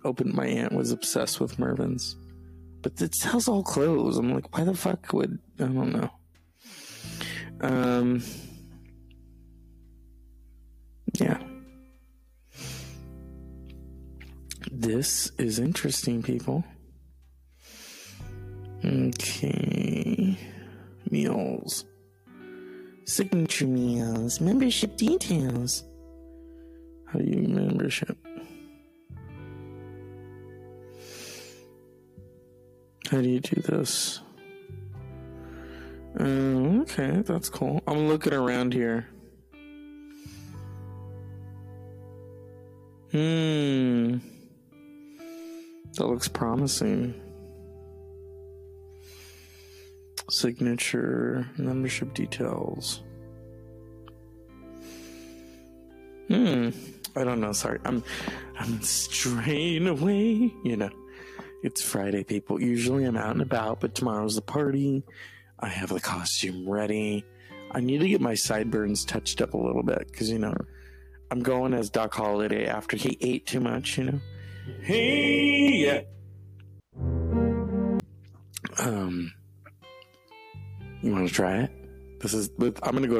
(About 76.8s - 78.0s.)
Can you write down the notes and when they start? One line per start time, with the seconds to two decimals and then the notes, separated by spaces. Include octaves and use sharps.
76.95 E2 C3
77.29 G3 A#3
77.65 G3 A#3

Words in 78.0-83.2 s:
Um, you want to try it? This is. I'm gonna go